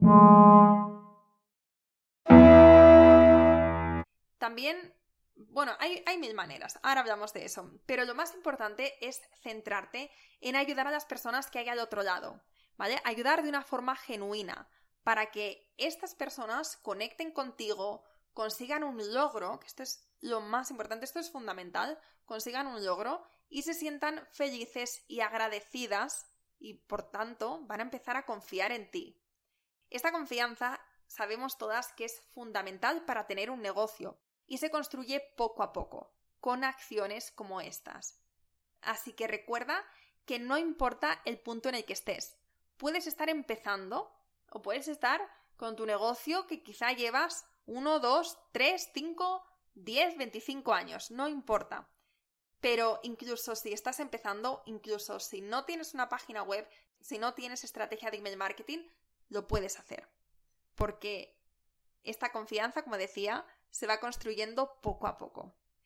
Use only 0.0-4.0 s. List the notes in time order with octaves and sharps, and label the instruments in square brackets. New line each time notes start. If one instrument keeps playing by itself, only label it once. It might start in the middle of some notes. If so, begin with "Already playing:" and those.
[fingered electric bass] F3 A3 [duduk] G#3
[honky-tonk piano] E2 [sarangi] E4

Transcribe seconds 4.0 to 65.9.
También, bueno, hay, hay mil maneras, ahora hablamos de eso, pero lo más importante es centrarte en ayudar a las personas que hay al otro lado, ¿vale? Ayudar de una forma genuina para que estas personas conecten contigo, consigan un logro, que esto es lo más importante, esto es fundamental, consigan un logro y se sientan felices y agradecidas y por tanto van a empezar a confiar en ti. Esta confianza sabemos todas que es fundamental para tener un negocio y se construye poco a poco, con acciones como estas. Así que recuerda que no importa el punto en el que estés, puedes estar empezando o puedes estar con tu negocio que quizá llevas 1, 2, 3, 5, 10, 25 años, no importa. Pero incluso si estás empezando, incluso si no tienes una página web, si no tienes estrategia de email marketing, lo puedes hacer. Porque esta confianza, como decía, se va construyendo poco a poco.